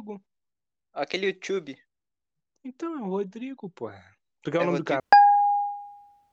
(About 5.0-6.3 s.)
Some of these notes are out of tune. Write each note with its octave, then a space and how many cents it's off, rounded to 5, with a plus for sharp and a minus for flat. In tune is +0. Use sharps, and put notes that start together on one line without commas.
G#5 -30